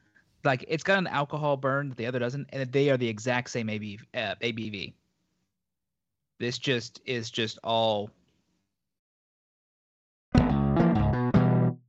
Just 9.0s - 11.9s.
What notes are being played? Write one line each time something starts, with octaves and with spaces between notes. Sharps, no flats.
G#1 F2 B3
C#2
E3 F3 A#3
C#2 G#2
B2
B2 E3 G3